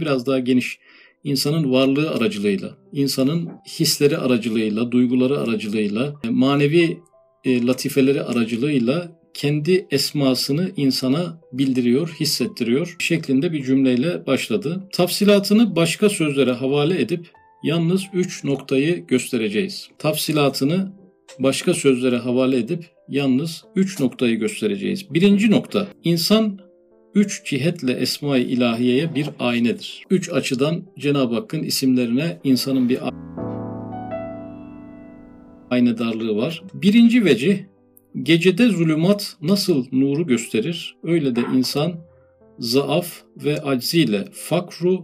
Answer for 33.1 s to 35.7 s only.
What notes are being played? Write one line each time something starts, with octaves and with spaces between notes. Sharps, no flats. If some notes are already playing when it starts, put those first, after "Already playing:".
Already playing: E2 C#4
A2 F#3 B3 D4
F#5
E5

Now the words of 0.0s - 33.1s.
biraz daha geniş. İnsanın varlığı aracılığıyla, insanın hisleri aracılığıyla, duyguları aracılığıyla, manevi e, latifeleri aracılığıyla kendi esmasını insana bildiriyor, hissettiriyor şeklinde bir cümleyle başladı. Tafsilatını başka sözlere havale edip yalnız üç noktayı göstereceğiz. Tafsilatını başka sözlere havale edip yalnız üç noktayı göstereceğiz. Birinci nokta, insan üç cihetle Esma-i İlahiye'ye bir aynedir. Üç açıdan Cenab-ı Hakk'ın isimlerine insanın bir